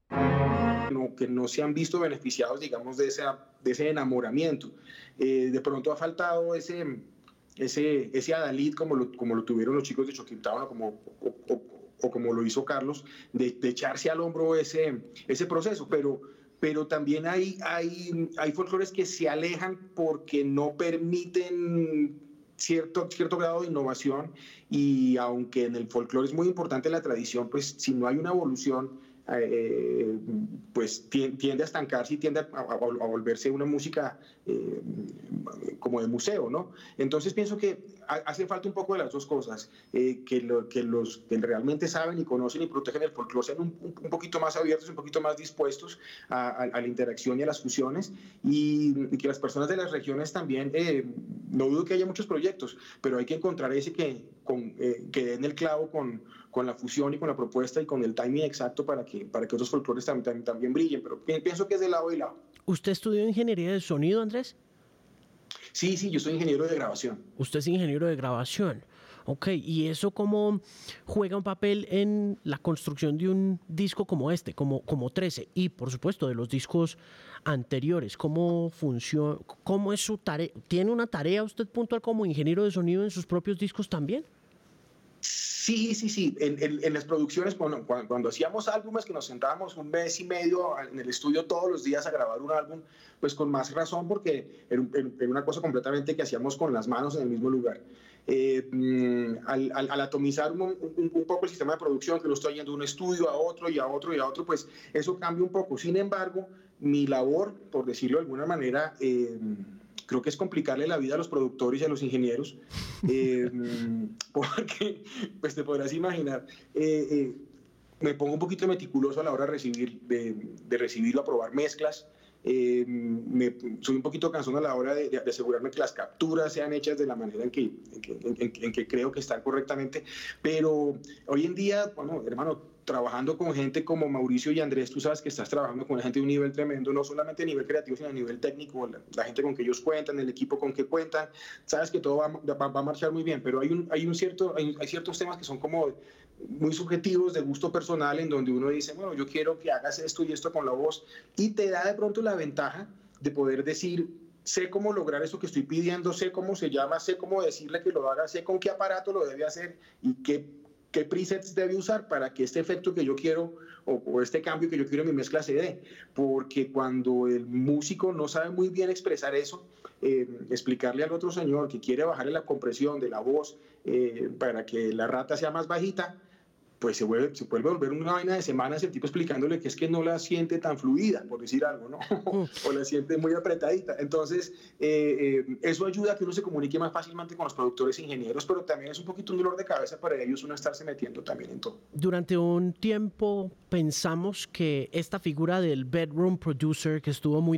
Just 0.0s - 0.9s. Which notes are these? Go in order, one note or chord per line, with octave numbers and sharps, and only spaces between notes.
F2 C#3
A#3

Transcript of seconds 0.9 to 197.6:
no, que no se han visto beneficiados, digamos, de, ese, de ese enamoramiento. Eh, de pronto ha faltado ese, ese, ese adalid como lo, como lo tuvieron los chicos de Choquintao, como, o, como lo hizo Carlos, de, echarse al hombro ese, ese proceso, pero pero también hay, hay, hay folclores que se alejan porque no permiten cierto, cierto grado de innovación y aunque en el folclore es muy importante la tradición, pues si no hay una evolución, eh, pues tiende a estancarse y tiende a, volverse una música eh, como de museo, ¿no? Entonces pienso que hace falta un poco de las dos cosas, eh, que, lo, que los que realmente saben y conocen y protegen el folclore sean un, poquito más abiertos, un poquito más dispuestos a, la interacción y a las fusiones y, que las personas de las regiones también, no dudo que haya muchos proyectos, pero hay que encontrar ese que, con, que den el clavo con con la fusión y con la propuesta y con el timing exacto para que, para que otros folclores también, también, brillen, pero pienso que es de lado y lado. ¿Usted estudió ingeniería de sonido, Andrés? Sí, sí, yo soy ingeniero de grabación. Usted es ingeniero de grabación. Ok, ¿y eso cómo juega un papel en la construcción de un disco como este, como, como 13? Y por supuesto de los discos anteriores, ¿cómo funciona? ¿Cómo es su tarea? ¿Tiene una tarea usted puntual como ingeniero de sonido en sus propios discos también? Sí, sí, sí. En, las producciones, cuando, cuando, hacíamos álbumes que nos sentábamos un mes y medio en el estudio todos los días a grabar un álbum, pues con más razón porque era, una cosa completamente que hacíamos con las manos en el mismo lugar. Eh, mm, al, atomizar un, poco el sistema de producción, que lo estoy yendo de un estudio a otro y a otro y a otro, pues eso cambia un poco. Sin embargo, mi labor, por decirlo de alguna manera, eh, creo que es complicarle la vida a los productores y a los ingenieros, eh, porque, pues te podrás imaginar, eh, eh, me pongo un poquito meticuloso a la hora de, recibir, de, de recibirlo, aprobar mezclas, me, soy un poquito cansón a la hora de, asegurarme que las capturas sean hechas de la manera en que, en que, creo que están correctamente. Pero hoy en día, bueno, hermano, trabajando con gente como Mauricio y Andrés, tú sabes que estás trabajando con gente de un nivel tremendo, no solamente a nivel creativo, sino a nivel técnico, la, gente con que ellos cuentan, el equipo con que cuentan, sabes que todo va, va, a marchar muy bien, pero hay, un, hay, un cierto, hay, ciertos temas que son como muy subjetivos, de gusto personal, en donde uno dice, bueno, yo quiero que hagas esto y esto con la voz, y te da de pronto la ventaja de poder decir, sé cómo lograr eso que estoy pidiendo, sé cómo se llama, sé cómo decirle que lo haga, sé con qué aparato lo debe hacer y qué qué presets debe usar para que este efecto que yo quiero o, este cambio que yo quiero en mi mezcla se dé. Porque cuando el músico no sabe muy bien expresar eso, eh, explicarle al otro señor que quiere bajarle la compresión de la voz eh, para que la rata sea más bajita, pues se vuelve, se vuelve a volver una vaina de semanas el tipo explicándole que es que no la siente tan fluida, por decir algo, ¿no? O la siente muy apretadita. Entonces, eh, eh, eso ayuda a que uno se comunique más fácilmente con los productores e ingenieros, pero también es un poquito un dolor de cabeza para ellos uno estarse metiendo también en todo. Durante un tiempo pensamos que esta figura del bedroom producer, que estuvo muy